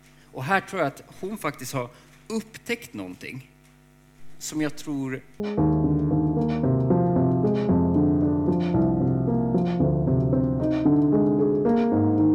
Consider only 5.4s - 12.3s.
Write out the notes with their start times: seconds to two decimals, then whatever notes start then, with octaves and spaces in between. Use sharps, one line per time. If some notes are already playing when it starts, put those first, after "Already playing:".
Already playing: G#3
5.58 D#2
5.84 D3
6.11 D#2
6.36 A#3
6.63 C3
6.90 F3
7.16 C3
7.43 G#3
7.69 F2
7.96 D3
8.22 D4
8.48 F3
8.74 C2
9.00 C3
9.27 A#3
9.54 F3
9.80 D2
10.07 C3
10.33 C4
10.60 D#4
10.85 D3
11.12 G#3
11.39 G#4
11.65 A#3
11.92 G#2
12.18 D#3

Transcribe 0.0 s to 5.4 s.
Och här tror jag att hon faktiskt har upptäckt någonting som jag tror